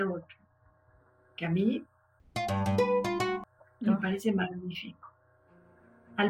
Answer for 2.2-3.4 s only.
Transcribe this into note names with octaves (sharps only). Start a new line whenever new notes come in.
F4
G2
G2
B4
F4
F#4